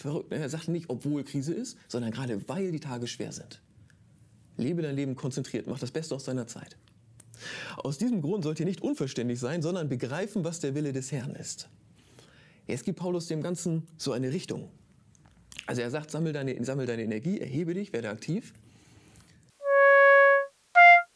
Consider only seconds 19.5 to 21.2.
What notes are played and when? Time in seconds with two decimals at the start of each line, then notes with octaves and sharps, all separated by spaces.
19.63 C#5
20.76 F5